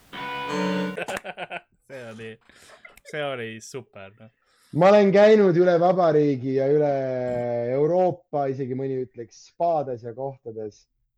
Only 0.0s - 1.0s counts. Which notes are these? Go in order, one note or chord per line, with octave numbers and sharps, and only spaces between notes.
C#2 B4 F#5
D3 F#3 A#4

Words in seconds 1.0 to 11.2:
see oli, see oli super, noh. ma olen käinud üle vabariigi ja üle Euroopa, isegi mõni ütleks spaades ja kohtades.